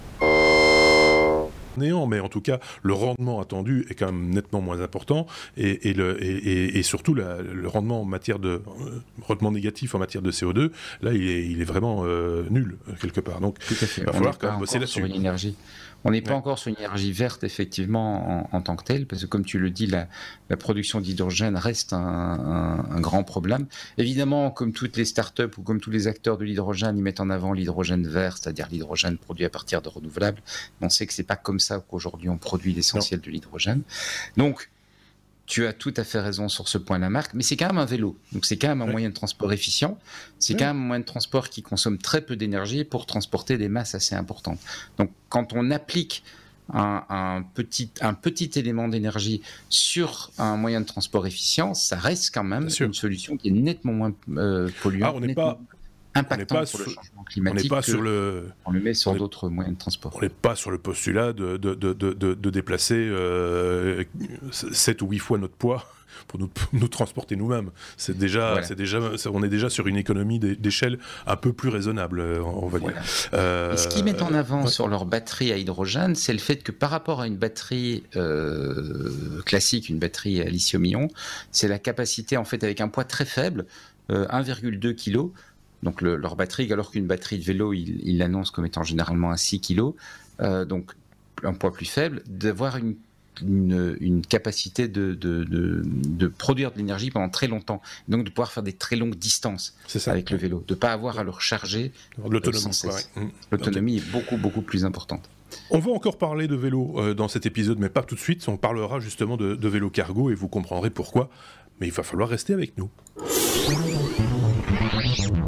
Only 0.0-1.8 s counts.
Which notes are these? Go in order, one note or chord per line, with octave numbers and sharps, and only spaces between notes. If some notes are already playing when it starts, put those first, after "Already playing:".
D#2 C6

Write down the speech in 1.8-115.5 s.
néant, mais en tout cas le rendement attendu est quand même nettement moins important et, et, le, et, et surtout le rendement en matière de euh, rendement négatif en matière de CO2, là il est, il est vraiment euh, nul quelque part. Donc il va falloir quand même bosser là-dessus. On n'est pas encore sur une énergie verte, effectivement, en, tant que telle, parce que comme tu le dis, la, production d'hydrogène reste un, grand problème. Évidemment, comme toutes les startups ou comme tous les acteurs de l'hydrogène, ils mettent en avant l'hydrogène vert, c'est-à-dire l'hydrogène produit à partir de renouvelables. on sait que c'est pas comme ça qu'aujourd'hui on produit l'essentiel de l'hydrogène. Donc, tu as tout à fait raison sur ce point, la marque, mais c'est quand même un vélo. Donc c'est quand même un moyen de transport efficient. C'est quand même un moyen de transport qui consomme très peu d'énergie pour transporter des masses assez importantes. Donc quand on applique un, petit, un petit élément d'énergie sur un moyen de transport efficient, ça reste quand même une solution qui est nettement moins euh, polluante. Ah, on n'est pas impactant sur le changement climatique. On pas sur le. On le met sur d'autres moyens de transport. On n'est pas sur le postulat de, de, de, de déplacer euh, 7 ou 8 fois notre poids pour nous, nous transporter nous-mêmes. C'est déjà, c'est déjà, on est déjà sur une économie d'échelle un peu plus raisonnable, on va dire. Euh, ce qu'ils mettent en avant sur leur batterie à hydrogène, c'est le fait que par rapport à une batterie euh, classique, une batterie à lithium-ion, c'est la capacité en fait avec un poids très faible, 1,2 euh, kg. Donc leur batterie, alors qu'une batterie de vélo, ils l'annoncent comme étant généralement à 6 kg, donc un poids plus faible, d'avoir une une, capacité de, de, produire de l'énergie pendant très longtemps. Donc de pouvoir faire des très longues distances avec le vélo. De ne pas avoir à le recharger. L'autonomie. Mmh. L'autonomie est beaucoup, beaucoup plus importante. On va encore parler de vélo euh, dans cet épisode, mais pas tout de suite. On parlera justement de, de vélo cargo et vous comprendrez pourquoi. Mais il va falloir rester avec nous.